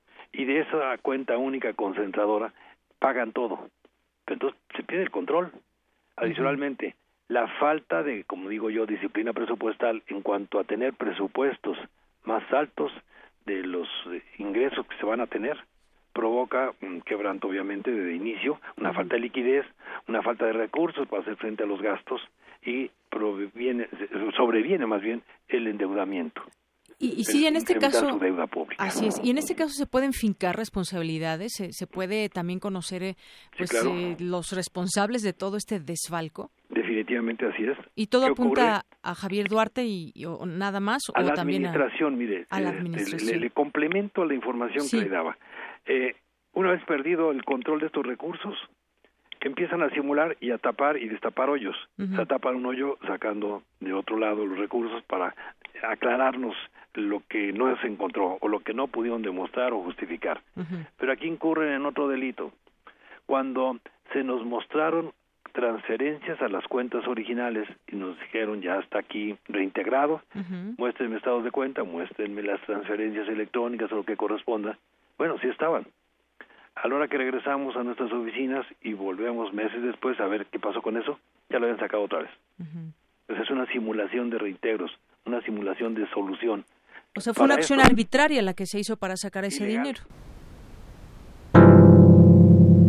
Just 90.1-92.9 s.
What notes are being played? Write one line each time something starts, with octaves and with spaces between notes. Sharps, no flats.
G2 C3 E3 F3 G3 G#3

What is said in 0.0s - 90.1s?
y de esa cuenta única concentradora pagan todo. Entonces se pierde el control. Adicionalmente, la falta de, como digo yo, disciplina presupuestal en cuanto a tener presupuestos más altos de los eh, ingresos que se van a tener provoca un quebranto obviamente de inicio, una falta de liquidez, una falta de recursos para hacer frente a los gastos y proviene, sobreviene más bien el endeudamiento. Y, sí, en este caso, así es. Y en este caso se pueden fincar responsabilidades, se, puede también conocer eh, pues, eh, los responsables de todo este desfalco. Definitivamente así es. Y todo apunta a Javier Duarte y, nada más a o la también administración, mire, a la eh, administración. Le, complemento a la información que le daba. una vez perdido el control de estos recursos, que empiezan a simular y a tapar y destapar hoyos. Se tapan un hoyo sacando de otro lado los recursos para aclararnos lo que no se encontró o lo que no pudieron demostrar o justificar. Pero aquí incurren en otro delito. Cuando se nos mostraron transferencias a las cuentas originales y nos dijeron ya está aquí reintegrado, muéstrenme estados de cuenta, muéstrenme las transferencias electrónicas o lo que corresponda. Bueno, sí estaban. A la hora que regresamos a nuestras oficinas y volvemos meses después a ver qué pasó con eso, ya lo habían sacado otra vez. Entonces es una simulación de reintegros, una simulación de solución o sea, fue una acción arbitraria la que se hizo para sacar ese dinero.